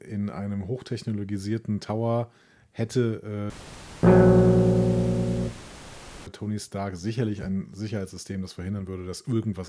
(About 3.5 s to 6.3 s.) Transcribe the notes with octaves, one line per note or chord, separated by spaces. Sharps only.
A#1 F#3